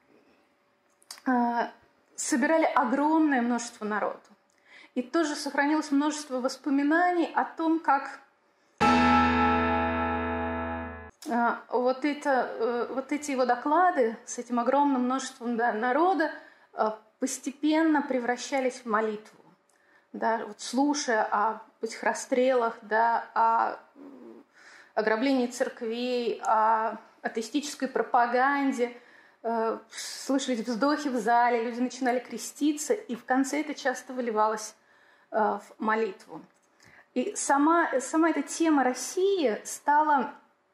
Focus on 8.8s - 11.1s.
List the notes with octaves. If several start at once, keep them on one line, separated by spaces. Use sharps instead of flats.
E2 A3 A4 G#5 E6